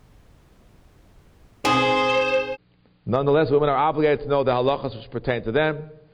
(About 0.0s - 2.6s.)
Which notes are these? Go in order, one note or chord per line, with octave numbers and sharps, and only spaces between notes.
B2 C4 D#4 G#4 C5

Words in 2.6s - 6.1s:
nonetheless, women are obligated to know the halachas which pertain to them,